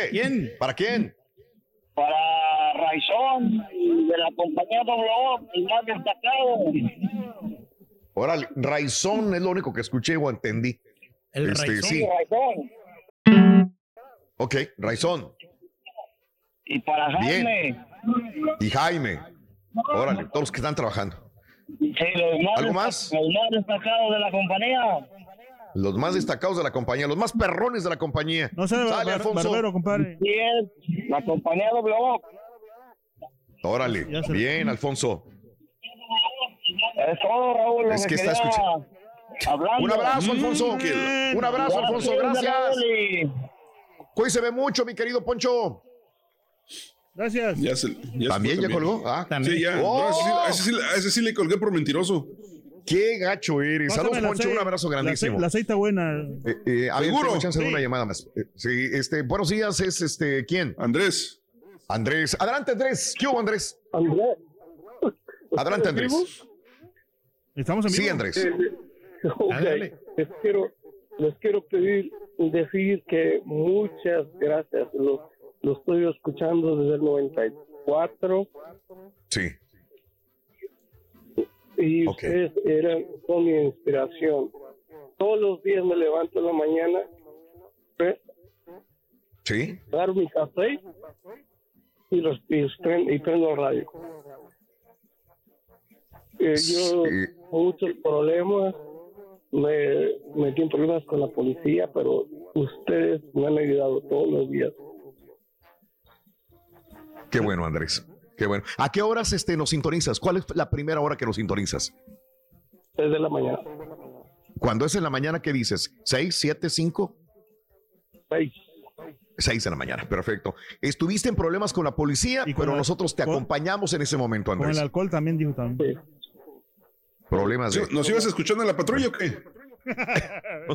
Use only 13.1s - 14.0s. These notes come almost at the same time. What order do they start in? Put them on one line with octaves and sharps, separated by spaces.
A3 G3 F#3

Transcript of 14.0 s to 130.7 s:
Ok, Raizón. Y para Bien. Jaime. Y Jaime. Órale, todos los que están trabajando. Sí, los más ¿Algo más? Los más destacados de la compañía. Los más destacados de la compañía, los más perrones de la compañía. No sé, Sale, bar- Alfonso. barbero, compadre. Sí, la compañía W. Órale, bien, Alfonso. Es todo, Raúl. Es que está escuchando. Hablando. Un abrazo, Alfonso. Bien. Un abrazo, Alfonso. Gracias. Cuídese mucho, mi querido Poncho. Gracias. Ya se, ya se ¿También ya colgó? Ah, Sí, ya. ¡Oh! No, ese sí, a ese sí- a ese sí le colgué por mentiroso. Qué gacho eres. Saludos, Poncho. Un abrazo grandísimo. La aceita buena. Eh, eh, a ver, ¿Seguro? tengo chance de una llamada más. Eh, sí, este, buenos días, es este, ¿quién? Andrés. Andrés. Adelante, Andrés. ¿Qué hubo, Andrés? Andrés. Adelante, Andrés. Estamos en vivo. Sí, Andrés. Ok, Ándale. les quiero, les quiero pedir, decir que muchas gracias. Lo, lo estoy escuchando desde el 94 Sí. y ustedes eran son mi inspiración. Todos los días me levanto en la mañana, pre- Sí. dar mi café y, los, y, prendo, y prendo el radio. Eh, yo muchos problemas, me metí en problemas con la policía, pero ustedes me han ayudado todos los días. Qué bueno, Andrés. Qué bueno. ¿A qué horas este, nos sintonizas? ¿Cuál es la primera hora que nos sintonizas? Desde la mañana. Cuando es en la mañana, ¿qué dices? ¿Seis, siete, cinco? Seis. Seis de la mañana, perfecto. Estuviste en problemas con la policía, pero el- nosotros te acompañamos en ese momento, Con Andrés. el alcohol también dijo también. Problemas de... ¿Nos ibas escuchando en la patrulla o qué?